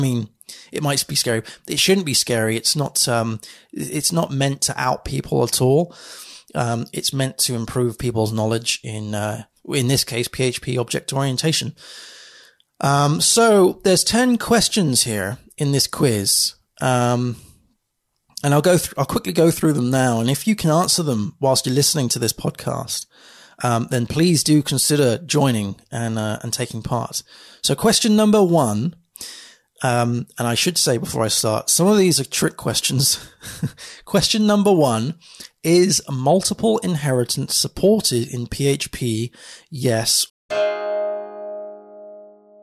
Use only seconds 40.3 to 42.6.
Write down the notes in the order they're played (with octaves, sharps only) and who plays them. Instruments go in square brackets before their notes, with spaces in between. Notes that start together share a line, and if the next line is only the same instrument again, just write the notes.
[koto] G#3 D#4 F4 F#4 C5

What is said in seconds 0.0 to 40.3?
mean, it might be scary. It shouldn't be scary. It's not, um, it's not meant to out people at all. Um, it's meant to improve people's knowledge in, uh, in this case, PHP object orientation. Um, so there's 10 questions here in this quiz. Um, and I'll go through, I'll quickly go through them now. And if you can answer them whilst you're listening to this podcast, um, then please do consider joining and, uh, and taking part. So question number one um, and I should say before I start, some of these are trick questions. Question number one is multiple inheritance supported in PHP? Yes